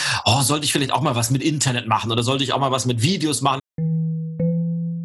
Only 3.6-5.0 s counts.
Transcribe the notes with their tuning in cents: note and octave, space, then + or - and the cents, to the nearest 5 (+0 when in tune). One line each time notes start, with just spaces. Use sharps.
E3 -40
E3 +35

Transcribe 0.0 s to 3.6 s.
oh, sollte ich vielleicht auch mal was mit Internet machen oder sollte ich auch mal was mit Videos machen?